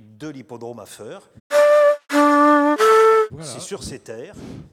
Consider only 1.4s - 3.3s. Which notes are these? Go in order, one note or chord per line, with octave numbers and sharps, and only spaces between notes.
D5
D4
A4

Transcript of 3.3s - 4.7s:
C'est sur ces terres.